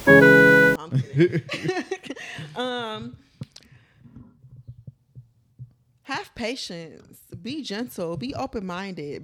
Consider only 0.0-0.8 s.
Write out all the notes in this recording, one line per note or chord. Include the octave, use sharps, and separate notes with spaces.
C#3 E3 G#3 C#5
B4